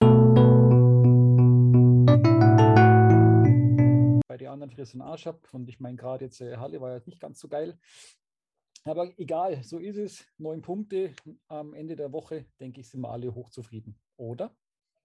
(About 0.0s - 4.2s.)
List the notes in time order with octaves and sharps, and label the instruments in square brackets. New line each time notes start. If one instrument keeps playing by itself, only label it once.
[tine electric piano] B2 A3 A4
B2 B3 B4
B2
B2
B2
B2
A2 D4 D5
E4 E5
A2 F#4 F#5
A4 A5
A2 F#4 F#5
A2 E3 E4
B2 D4
B2 D4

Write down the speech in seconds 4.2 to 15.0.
Bei den anderen friss und Arsch ab. Und ich meine, gerade jetzt äh, Halle war ja nicht ganz so geil. Aber egal, so ist es. Neun Punkte am Ende der Woche, denke ich, sind wir alle hochzufrieden, oder?